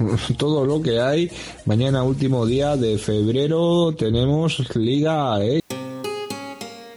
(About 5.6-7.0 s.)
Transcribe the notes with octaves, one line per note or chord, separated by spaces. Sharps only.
C3
G#4
C#4
A#3